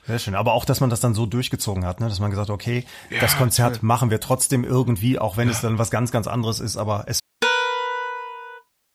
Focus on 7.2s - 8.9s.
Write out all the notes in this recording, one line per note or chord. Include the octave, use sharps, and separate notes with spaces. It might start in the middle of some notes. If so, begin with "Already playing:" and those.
A#4 B4